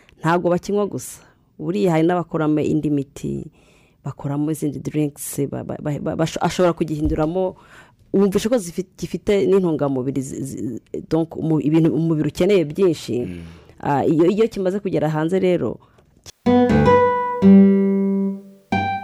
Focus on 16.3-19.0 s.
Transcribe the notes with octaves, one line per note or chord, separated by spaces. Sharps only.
B3
D2
B4
G3
G5